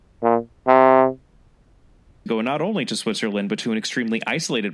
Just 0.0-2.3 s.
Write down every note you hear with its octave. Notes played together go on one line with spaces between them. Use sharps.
A#2
C3